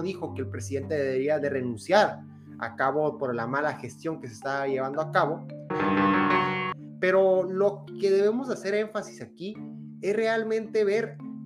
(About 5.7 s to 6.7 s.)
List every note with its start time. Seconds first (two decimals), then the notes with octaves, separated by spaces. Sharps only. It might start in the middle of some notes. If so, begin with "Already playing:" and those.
Already playing: D#3 F#3
5.80 G2
5.97 G2
6.13 F#3
6.30 F#3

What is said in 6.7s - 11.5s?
Pero lo que debemos hacer énfasis aquí es realmente ver